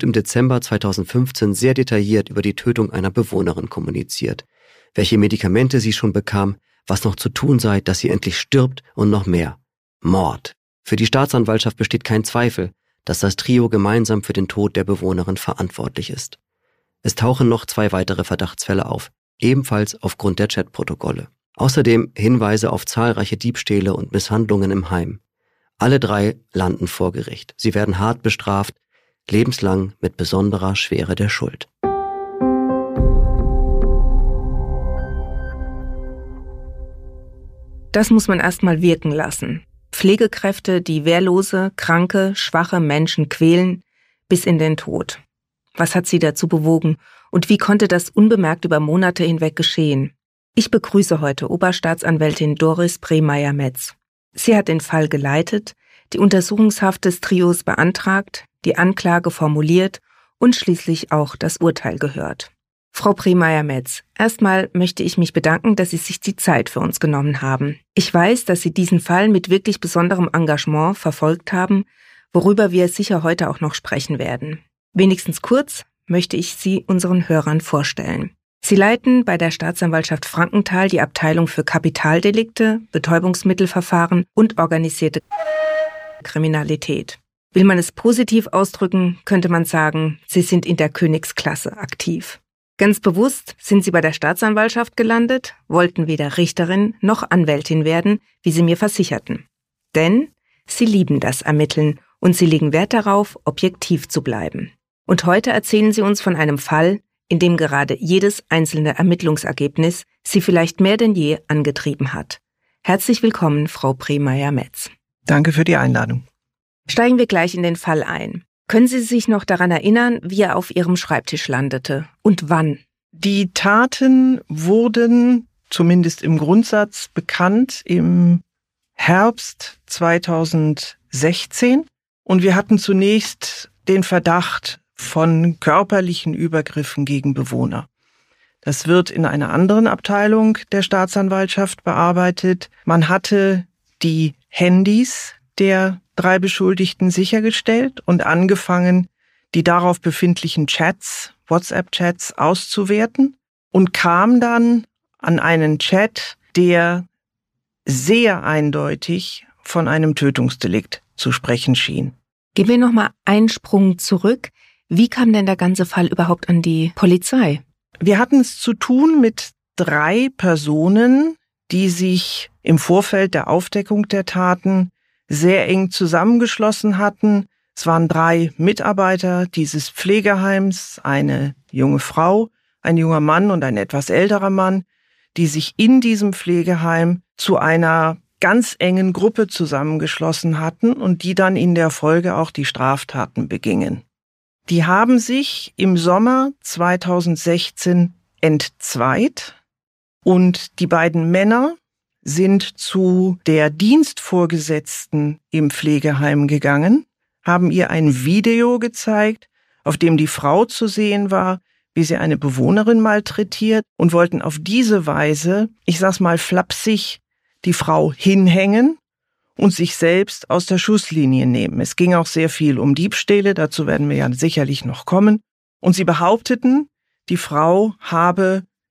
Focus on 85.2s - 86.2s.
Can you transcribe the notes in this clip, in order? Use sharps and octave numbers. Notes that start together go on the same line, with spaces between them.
G#5
E5
D#5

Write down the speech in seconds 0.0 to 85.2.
im Dezember 2015 sehr detailliert über die Tötung einer Bewohnerin kommuniziert, welche Medikamente sie schon bekam, was noch zu tun sei, dass sie endlich stirbt und noch mehr. Mord. Für die Staatsanwaltschaft besteht kein Zweifel, dass das Trio gemeinsam für den Tod der Bewohnerin verantwortlich ist. Es tauchen noch zwei weitere Verdachtsfälle auf, ebenfalls aufgrund der Chatprotokolle. Außerdem Hinweise auf zahlreiche Diebstähle und Misshandlungen im Heim. Alle drei landen vor Gericht. Sie werden hart bestraft, lebenslang mit besonderer Schwere der Schuld. Das muss man erstmal wirken lassen. Pflegekräfte, die wehrlose, kranke, schwache Menschen quälen bis in den Tod. Was hat sie dazu bewogen und wie konnte das unbemerkt über Monate hinweg geschehen? Ich begrüße heute Oberstaatsanwältin Doris Premeyer-Metz. Sie hat den Fall geleitet, die Untersuchungshaft des Trios beantragt, die Anklage formuliert und schließlich auch das Urteil gehört. Frau Premeyer-Metz, erstmal möchte ich mich bedanken, dass Sie sich die Zeit für uns genommen haben. Ich weiß, dass Sie diesen Fall mit wirklich besonderem Engagement verfolgt haben, worüber wir sicher heute auch noch sprechen werden. Wenigstens kurz möchte ich Sie unseren Hörern vorstellen. Sie leiten bei der Staatsanwaltschaft Frankenthal die Abteilung für Kapitaldelikte, Betäubungsmittelverfahren und organisierte